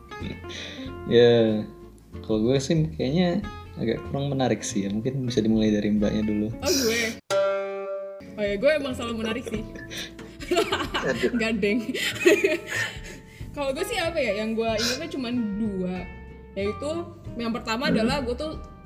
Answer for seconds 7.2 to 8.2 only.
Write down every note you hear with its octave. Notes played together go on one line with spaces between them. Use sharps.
G3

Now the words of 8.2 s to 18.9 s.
oh ya gue emang selalu menarik sih. Gandeng. Kalau gue sih apa ya, yang gue ingatnya cuma dua, yaitu yang pertama adalah gue tuh